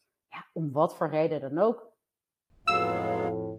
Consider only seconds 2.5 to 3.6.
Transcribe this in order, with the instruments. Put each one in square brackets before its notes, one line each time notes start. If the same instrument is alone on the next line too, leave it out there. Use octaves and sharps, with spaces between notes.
[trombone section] F2 A2 [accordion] F#3 G#3 B3 [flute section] F5 [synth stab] E6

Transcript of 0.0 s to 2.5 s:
ja, om wat voor reden dan ook,